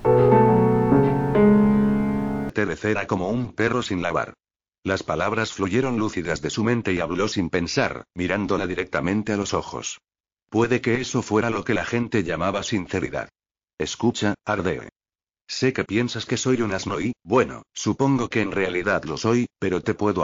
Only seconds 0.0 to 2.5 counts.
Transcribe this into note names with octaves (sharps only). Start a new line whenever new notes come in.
B2 A4
G#4
A3 A4
F#3
C#3
G#3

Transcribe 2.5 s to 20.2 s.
Teresa era como un perro sin lavar. Las palabras fluyeron lúcidas de su mente y habló sin pensar, mirándola directamente a los ojos. Puede que eso fuera lo que la gente llamaba sinceridad. Escucha, Ardee. Sé que piensas que soy un asno y, bueno, supongo que en realidad lo soy, pero te puedo